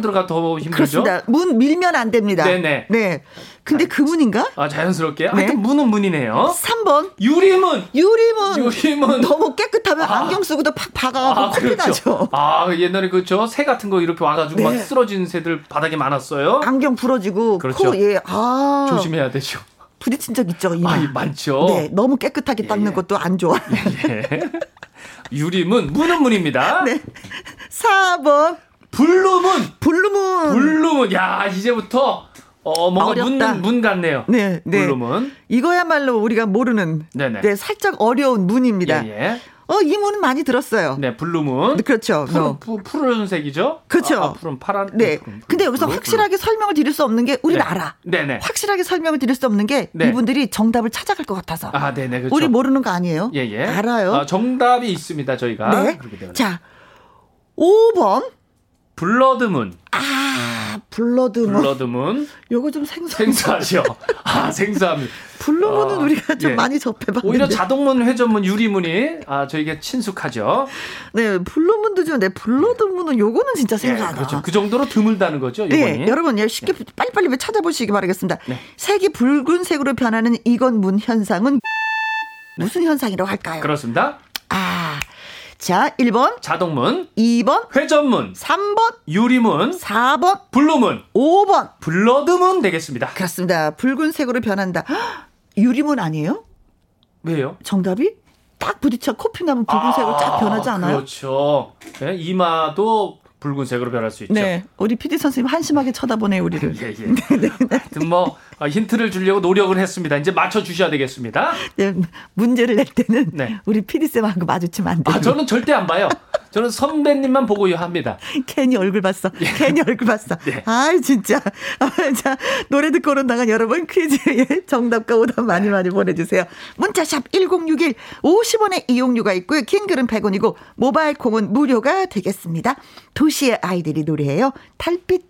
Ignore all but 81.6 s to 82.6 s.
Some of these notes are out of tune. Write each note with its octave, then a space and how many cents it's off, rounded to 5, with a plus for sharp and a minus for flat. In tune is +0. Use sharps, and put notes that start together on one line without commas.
A5 +5